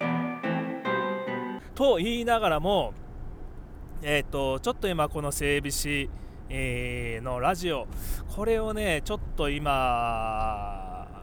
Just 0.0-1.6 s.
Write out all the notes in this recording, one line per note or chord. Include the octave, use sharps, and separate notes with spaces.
E2 B2 B3 D5
F2 E3 A3 C4
B2 G3 B3 C5
B2 G3 B3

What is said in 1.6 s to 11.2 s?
と言いながらもえっ、ー、とちょっと今この整備士、えー、のラジオ。これをねちょっと今